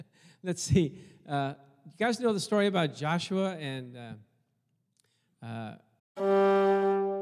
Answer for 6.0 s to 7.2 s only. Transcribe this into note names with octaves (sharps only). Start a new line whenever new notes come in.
G3